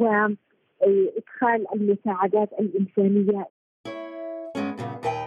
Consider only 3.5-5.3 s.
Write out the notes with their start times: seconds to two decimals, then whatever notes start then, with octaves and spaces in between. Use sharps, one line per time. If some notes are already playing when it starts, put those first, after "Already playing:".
3.85 E4 C#5
4.55 G2 G#3 B3 C#4
4.78 G2 A#2 C#3 B3
5.03 D#2 A#2 D#4 B4 F#5 G5